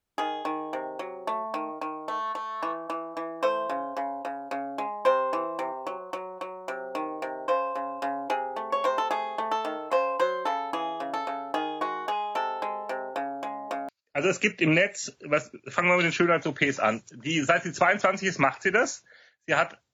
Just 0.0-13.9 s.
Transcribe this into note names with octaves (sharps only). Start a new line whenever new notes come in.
D#3 G#4
D#3
C3
F#3
A3
D#3
D#3
A3
A3
E3
E3
E3
A3 C5
C#3
C#3
C#3
C#3
G#3
C3 C5
E3
C3
F#3
F#3
F#3
C3
D#3
C3
C#3 C5
C#3
C#3
C3 G#4
A3
C#5
C3 C5
A4
A3 G#4
A3
A4
D#3
C#3 C5
F#3 C5
C#3 A4
E3 G#4
C#3
A4
C#3
D#3 G#4
G#3 F#4
G#3 G#4
C3 A4
G#3
C3
C#3
G#3
C#3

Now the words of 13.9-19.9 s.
Also es gibt im Netz, was, fangen wir mit den Schönheits-OPs an. Die, seit sie 22 ist, macht sie das. Sie hat